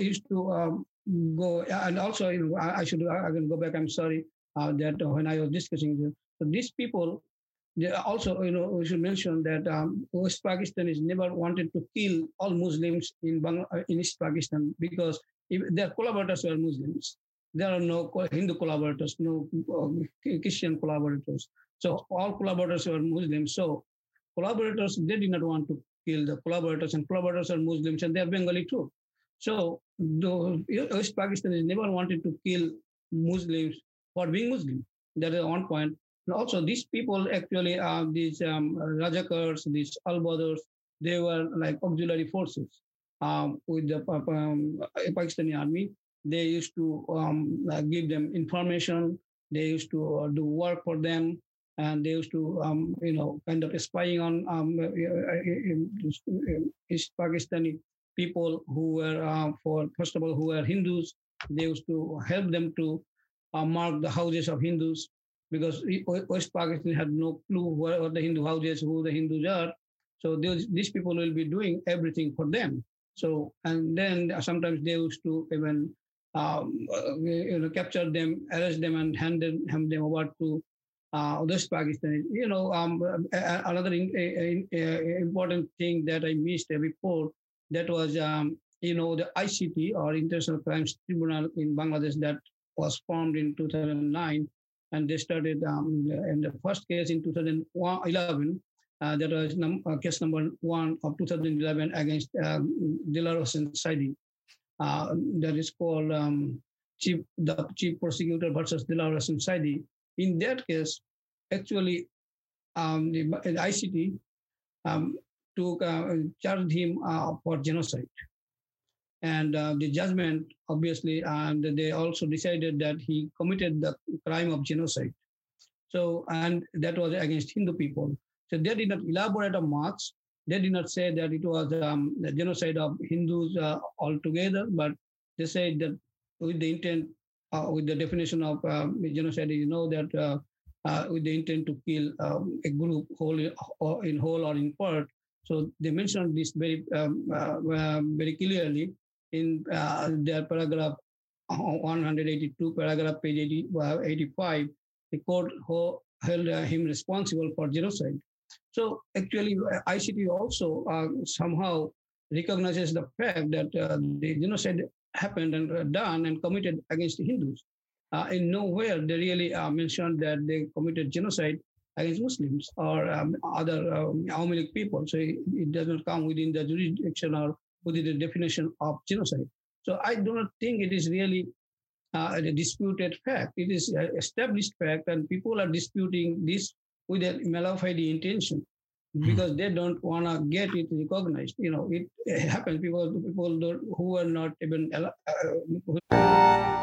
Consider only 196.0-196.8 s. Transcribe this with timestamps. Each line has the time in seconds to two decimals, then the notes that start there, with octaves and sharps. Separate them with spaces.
196.12 A#1 G3 F#5 A5 A#5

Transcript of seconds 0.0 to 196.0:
used to um, go and also you know I, I should I can go back. I'm sorry uh, that when I was discussing this, so these people. Also, you know, we should mention that um, West Pakistan is never wanted to kill all Muslims in Bangla, in East Pakistan because if their collaborators were Muslims there are no Hindu collaborators, no um, Christian collaborators. So all collaborators were Muslims. So collaborators, they did not want to kill the collaborators, and collaborators are Muslims, and they are Bengali too. So the West Pakistan has never wanted to kill Muslims for being Muslim. That is one point. And also, these people actually are these um, Rajakars, these Al they were like auxiliary forces um, with the um, Pakistani army they used to um, give them information. They used to uh, do work for them, and they used to, um, you know, kind of spying on um, uh, East Pakistani people who were, uh, for first of all, who were Hindus. They used to help them to uh, mark the houses of Hindus because West Pakistan had no clue are the Hindu houses, who the Hindus are. So these, people will be doing everything for them. So, and then sometimes they used to even um, uh, you know, capture them, arrest them, and hand them, hand them over to uh, West Pakistan. You know, um, another in, in, important thing that I missed before that was, um, you know, the ICT or International Crimes Tribunal in Bangladesh that was formed in 2009, and they started um, in the first case in 2011. Uh, that was num- uh, case number one of 2011 against um, Hossain Saidi uh, that is called um, chief the chief prosecutor versus Dilawar Hossain Saidi. In that case, actually, um, the, the, ICT um, took uh, charged him uh, for genocide, and uh, the judgment obviously, and they also decided that he committed the crime of genocide. So, and that was against Hindu people. So they did not elaborate on much, they did not say that it was um, the genocide of Hindus uh, altogether, but they said that with the intent, uh, with the definition of um, genocide, you know that uh, uh with the intent to kill um, a group whole or in whole or in part. So they mentioned this very um, uh, very clearly in uh, their paragraph 182, paragraph page 80, 85. The court held him responsible for genocide. So actually, ICT also uh, somehow recognizes the fact that uh, the genocide happened and uh, done and committed against Hindus. Uh, in nowhere they really uh, mentioned that they committed genocide against Muslims or um, other um, people. So it, it, does not come within the jurisdiction or within the definition of genocide. So I do not think it is really uh, a disputed fact. It is an established fact, and people are disputing this with a malafide intention because mm. they don't want to get it recognized. You know, it, it happens because people who were not even uh, who